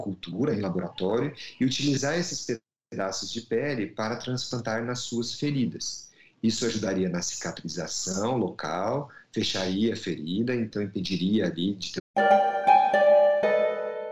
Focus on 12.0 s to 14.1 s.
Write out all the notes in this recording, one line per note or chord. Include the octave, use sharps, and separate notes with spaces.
A#4 D5 G5
G5
G5 G#5
D5
A4 B4 D#5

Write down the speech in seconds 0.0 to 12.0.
cultura, em laboratório, e utilizar esses pedaços de pele para transplantar nas suas feridas. Isso ajudaria na cicatrização local, fecharia a ferida, então impediria ali de ter